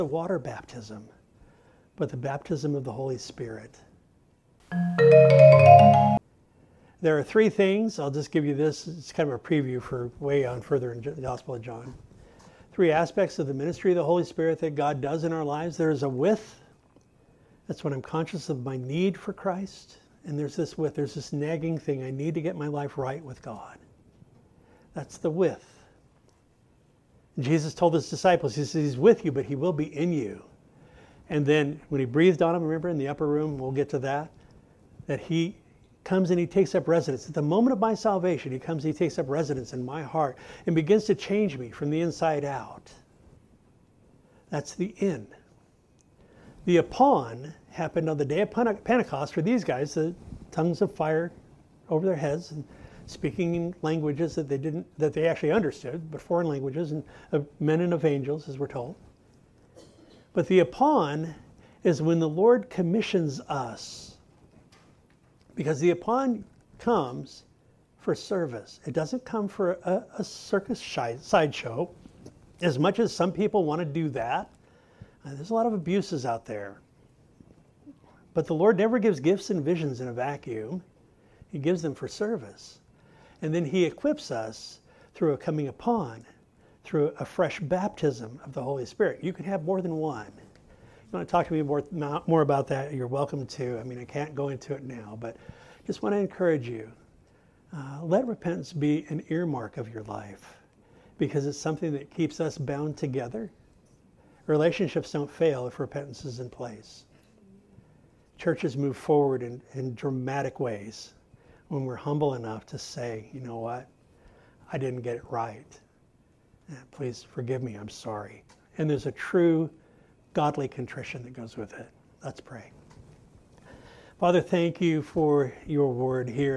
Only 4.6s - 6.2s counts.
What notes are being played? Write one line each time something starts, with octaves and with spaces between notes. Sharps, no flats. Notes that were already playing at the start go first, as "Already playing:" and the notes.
F3
C#3 A#4
D#5
C#3 C#5
D#5
G#2 C#5
D#5
F5
G#3 F5
G#5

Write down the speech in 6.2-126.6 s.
There are three things. I'll just give you this. It's kind of a preview for way on further in the Gospel of John. Three aspects of the ministry of the Holy Spirit that God does in our lives. There's a with. That's when I'm conscious of my need for Christ. And there's this with. There's this nagging thing. I need to get my life right with God. That's the with. Jesus told his disciples, He says, He's with you, but He will be in you. And then when He breathed on them, remember in the upper room, we'll get to that, that He comes and he takes up residence. At the moment of my salvation, he comes and he takes up residence in my heart and begins to change me from the inside out. That's the in. The upon happened on the day of Pentecost for these guys, the tongues of fire over their heads and speaking in languages that they didn't that they actually understood, but foreign languages and of men and of angels, as we're told. But the upon is when the Lord commissions us because the upon comes for service. It doesn't come for a, a circus sideshow. As much as some people want to do that, uh, there's a lot of abuses out there. But the Lord never gives gifts and visions in a vacuum. He gives them for service. And then He equips us through a coming upon, through a fresh baptism of the Holy Spirit. You can have more than one. You want to talk to me more, more about that, you're welcome to. I mean, I can't go into it now, but just want to encourage you. Uh, let repentance be an earmark of your life because it's something that keeps us bound together. Relationships don't fail if repentance is in place. Churches move forward in, in dramatic ways when we're humble enough to say, you know what, I didn't get it right. Please forgive me, I'm sorry. And there's a true godly contrition that goes with it. Let's pray. Father, thank you for your word here